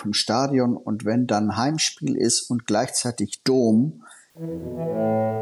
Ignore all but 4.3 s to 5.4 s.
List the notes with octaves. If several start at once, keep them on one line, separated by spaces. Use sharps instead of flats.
E3
F2
B2
E3
A2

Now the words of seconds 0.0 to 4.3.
vom Stadion und wenn dann Heimspiel ist und gleichzeitig Dom,